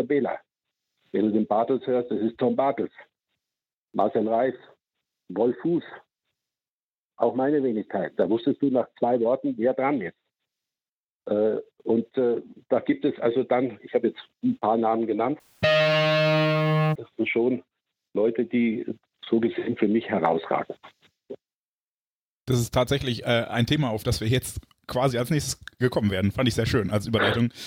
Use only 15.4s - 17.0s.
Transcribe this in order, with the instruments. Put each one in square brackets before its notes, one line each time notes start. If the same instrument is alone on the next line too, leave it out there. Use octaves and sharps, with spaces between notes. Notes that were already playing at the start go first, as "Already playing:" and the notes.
[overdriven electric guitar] D#3 D#5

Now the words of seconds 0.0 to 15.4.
der Bela. Wenn du den Bartels hörst, das ist Tom Bartels. Marcel Reif, Wolf Fuß, auch meine Wenigkeit. Da wusstest du nach zwei Worten, wer dran ist. Äh, und äh, da gibt es also dann, ich habe jetzt ein paar Namen genannt,